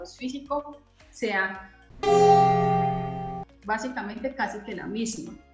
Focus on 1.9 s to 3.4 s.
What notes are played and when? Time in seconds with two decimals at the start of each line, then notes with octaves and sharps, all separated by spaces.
2.03 C3 F3 G4 G#4 F5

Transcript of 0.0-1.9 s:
es físico, sea